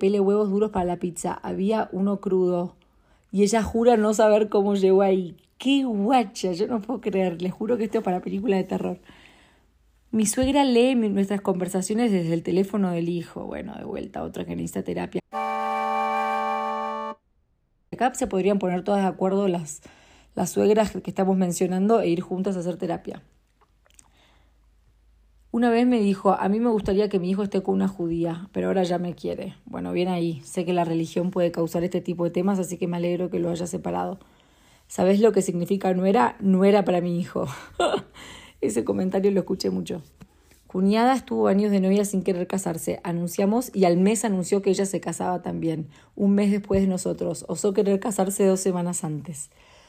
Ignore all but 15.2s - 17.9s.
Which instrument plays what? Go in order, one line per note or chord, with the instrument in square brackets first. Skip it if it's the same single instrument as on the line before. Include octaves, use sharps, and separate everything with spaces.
[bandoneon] A3 D5 [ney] G5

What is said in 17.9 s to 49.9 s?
Acá se podrían poner todas de acuerdo las, las suegras que estamos mencionando e ir juntas a hacer terapia. Una vez me dijo, a mí me gustaría que mi hijo esté con una judía, pero ahora ya me quiere. Bueno, bien ahí. Sé que la religión puede causar este tipo de temas, así que me alegro que lo haya separado. ¿Sabes lo que significa no era? No era para mi hijo. Ese comentario lo escuché mucho. Cuñada estuvo años de novia sin querer casarse. Anunciamos y al mes anunció que ella se casaba también, un mes después de nosotros. Osó querer casarse dos semanas antes.